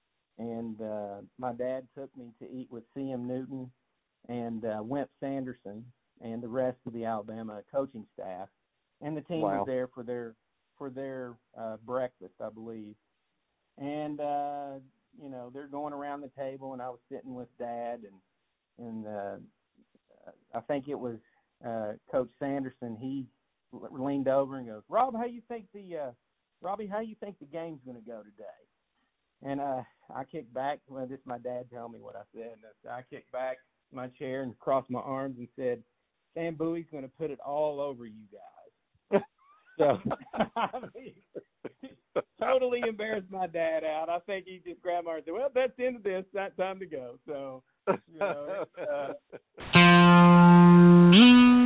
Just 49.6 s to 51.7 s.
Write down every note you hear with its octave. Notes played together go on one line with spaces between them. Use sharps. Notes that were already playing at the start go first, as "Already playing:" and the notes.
F3
B3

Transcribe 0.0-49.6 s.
and uh, my dad took me to eat with C.M. Newton and uh, Wimp Sanderson and the rest of the Alabama coaching staff and the team Wow. was there for their for their uh breakfast i believe and uh you know they're going around the table and i was sitting with dad and and uh i think it was uh coach sanderson he leaned over and goes rob how you think the uh robbie how you think the game's going to go today and uh, I kicked back. Well, this my dad telling me what I said. And I kicked back my chair and crossed my arms and said, "Sam Bowie's going to put it all over you guys." so I mean, totally embarrassed my dad out. I think he just grabbed my arm and said, "Well, that's the end of this. It's time to go." So you know, it's, uh,